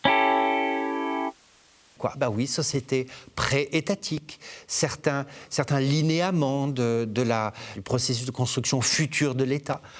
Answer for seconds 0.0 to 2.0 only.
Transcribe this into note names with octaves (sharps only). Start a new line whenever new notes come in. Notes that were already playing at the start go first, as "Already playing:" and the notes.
C#4 E4 G4 A4